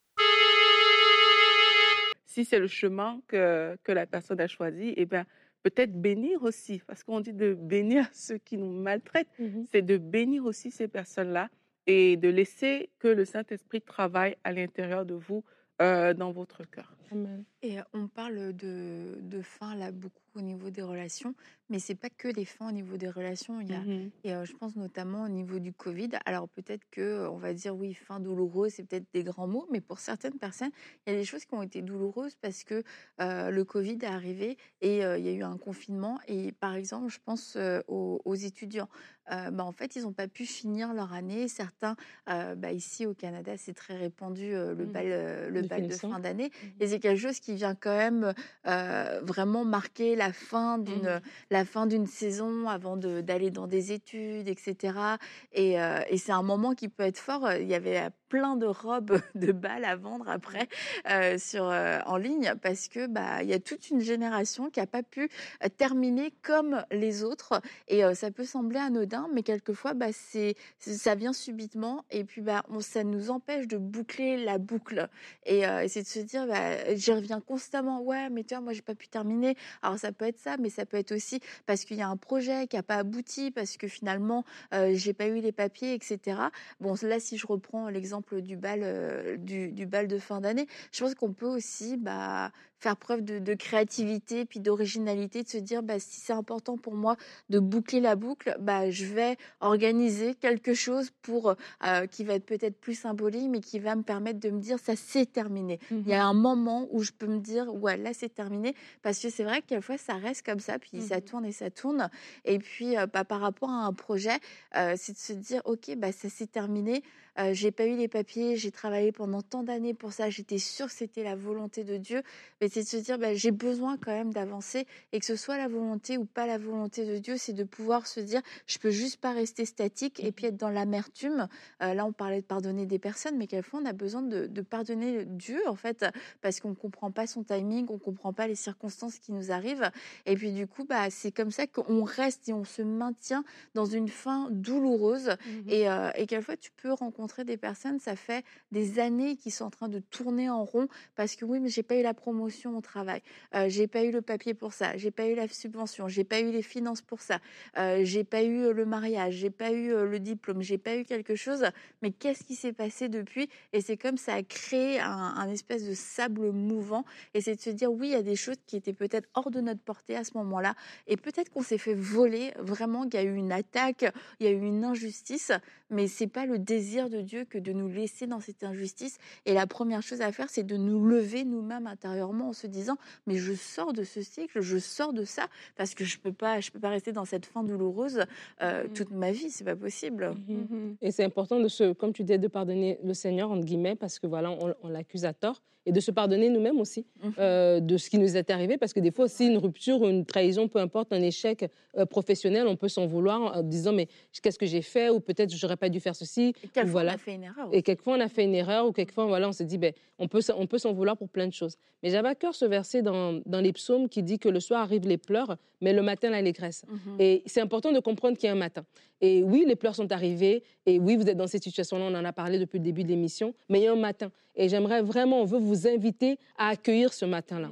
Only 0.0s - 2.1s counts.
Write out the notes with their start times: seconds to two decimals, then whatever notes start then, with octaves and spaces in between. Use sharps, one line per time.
0.18 G#4 A4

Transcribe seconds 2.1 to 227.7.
Si c'est le chemin que, que la personne a choisi, eh bien, peut-être bénir aussi, parce qu'on dit de bénir ceux qui nous maltraitent, mmh c'est de bénir aussi ces personnes-là et de laisser que le Saint-Esprit travaille à l'intérieur de vous, euh, dans votre cœur. Amen. Et on parle de, de faim là beaucoup au niveau des relations, mais c'est pas que les fins au niveau des relations. Il y a, Mhm. et euh, je pense notamment au niveau du Covid. Alors peut-être que on va dire oui, fin douloureuse, c'est peut-être des grands mots, mais pour certaines personnes, il y a des choses qui ont été douloureuses parce que euh, le Covid est arrivé et euh, il y a eu un confinement. Et par exemple, je pense aux, aux étudiants. Bah, en fait, ils n'ont pas pu finir leur année. Certains, bah, ici au Canada, c'est très répandu le Mhm. bal, le De bal de fin d'année. Mhm. Et c'est quelque chose qui vient quand même euh, vraiment marquer la fin d'une Mhm. la fin d'une saison avant de- d'aller dans des études, etc. Et, euh, et c'est un moment qui peut être fort. Il y avait plein de robes de bal à vendre après euh, sur euh, en ligne parce que bah il y a toute une génération qui a pas pu terminer comme les autres et euh, ça peut sembler anodin mais quelquefois bah c'est ça vient subitement et puis bah on, ça nous empêche de boucler la boucle et, et c'est de se dire bah j'y reviens constamment ouais mais tu vois moi j'ai pas pu terminer. Alors ça peut être ça mais ça peut être aussi parce qu'il y a un projet qui a pas abouti parce que finalement euh, j'ai pas eu les papiers etc bon là si je reprends l'exemple du bal euh, du bal de fin d'année je pense qu'on peut aussi bah faire preuve de, de créativité puis d'originalité de se dire bah si c'est important pour moi de boucler la boucle bah je vais organiser quelque chose pour euh, qui va être peut-être plus symbolique mais qui va me permettre de me dire ça c'est terminé. Il y a un moment où je peux me dire ouais là c'est terminé parce que c'est vrai que quelquefois ça reste comme ça puis ça Mhm. tourne et ça tourne. Et puis euh, bah, par rapport à un projet euh, c'est de se dire ok bah ça s'est terminé euh, j'ai pas eu les papiers j'ai travaillé pendant tant d'années pour ça j'étais sûre que c'était la volonté de Dieu mais c'est de se dire bah, j'ai besoin quand même d'avancer et que ce soit la volonté ou pas la volonté de Dieu c'est de pouvoir se dire je peux juste pas rester statique et puis être dans l'amertume euh, là on parlait de pardonner des personnes mais quelquefois on a besoin de, de pardonner Dieu en fait parce qu'on comprend pas son timing, on comprend pas les circonstances qui nous arrivent. Et puis du coup, bah c'est comme ça qu'on reste et on se maintient dans une fin douloureuse. Mhm. Et, euh, et quelquefois, tu peux rencontrer des personnes, ça fait des années qu'ils sont en train de tourner en rond parce que oui, mais j'ai pas eu la promotion au travail, euh, j'ai pas eu le papier pour ça, j'ai pas eu la subvention, j'ai pas eu les finances pour ça, euh, j'ai pas eu le mariage, j'ai pas eu euh, le diplôme, j'ai pas eu quelque chose. Mais qu'est-ce qui s'est passé depuis? Et c'est comme ça a créé un, un espèce de sable mouvant. Et c'est de se dire oui, il y a des choses qui étaient peut-être hors de notre portée à ce moment-là. Et peut-être qu'on s'est fait voler, vraiment, qu'il y a eu une attaque, il y a eu une injustice. Mais c'est pas le désir de Dieu que de nous laisser dans cette injustice. Et la première chose à faire, c'est de nous lever nous-mêmes intérieurement en se disant mais je sors de ce cycle, je sors de ça parce que je peux pas, je peux pas rester dans cette fin douloureuse euh, Mhm. toute ma vie, c'est pas possible. Mhm. Mhm. Et c'est important de se, comme tu dis, de pardonner le Seigneur, entre guillemets, parce que voilà, on, on l'accuse à tort, et de se pardonner nous-mêmes aussi Mhm. euh, de ce qui nous est arrivé, parce que des fois aussi, une rupture ou une trahison, peu importe, un échec euh, professionnel, on peut s'en vouloir en disant, mais qu'est-ce que j'ai fait, ou peut-être j'aurais pas dû faire ceci, Et quelquefois, voilà. On a fait une erreur. et quelquefois, on a fait une erreur, ou quelquefois, voilà, on se dit, ben, on peut, s'en- on peut s'en vouloir pour plein de choses. Mais j'avais à cœur ce verset dans, dans les psaumes qui dit que le soir arrivent les pleurs, mais le matin, l'allégresse. Mhm. Et c'est important de comprendre qu'il y a un matin. Et oui, les pleurs sont arrivées. Et oui, vous êtes dans cette situation-là. On en a parlé depuis le début de l'émission. Mais il y a un matin. Et j'aimerais vraiment, on veut vous inviter à accueillir ce matin-là.